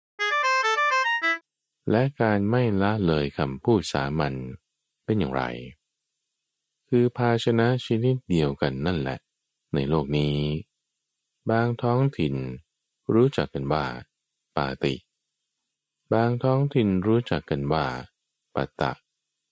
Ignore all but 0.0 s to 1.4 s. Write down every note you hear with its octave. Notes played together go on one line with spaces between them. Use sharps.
G#4
D5
C5
A4
D5
C5
A#5
E4